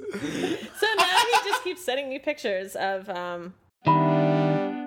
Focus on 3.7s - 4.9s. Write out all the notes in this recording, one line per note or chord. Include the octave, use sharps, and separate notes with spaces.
D#3 G3 B3 D4 E5 B5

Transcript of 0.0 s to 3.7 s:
So now he just keeps sending me pictures of. um